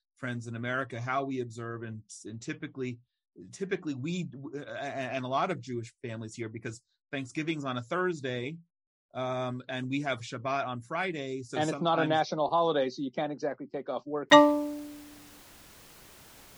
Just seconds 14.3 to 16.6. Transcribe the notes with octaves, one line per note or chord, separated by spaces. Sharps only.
D4 D5 A5 D6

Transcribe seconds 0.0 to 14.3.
friends in America how we observe, and, and typically typically we and a lot of Jewish families here because Thanksgiving's on a Thursday, um, and we have Shabbat on Friday. So and it's not a national holiday, so you can't exactly take off work.